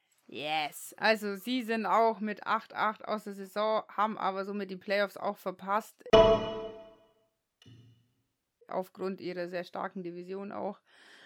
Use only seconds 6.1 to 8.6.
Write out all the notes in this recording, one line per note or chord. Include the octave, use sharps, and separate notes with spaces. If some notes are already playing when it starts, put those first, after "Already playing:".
A3 D4 E4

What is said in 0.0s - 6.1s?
Yes. Also sie sind auch mit 8-8 aus der Saison, haben aber somit die Playoffs auch verpasst,